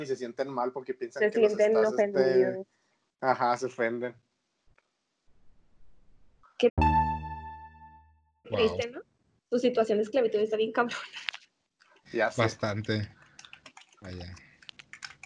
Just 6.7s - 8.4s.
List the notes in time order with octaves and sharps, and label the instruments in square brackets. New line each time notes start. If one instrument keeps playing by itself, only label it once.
[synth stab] D#2 A5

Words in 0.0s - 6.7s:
y se sienten mal porque piensan Se que los sienten estás, este, ofendidos. Ajá, se ofenden. Qué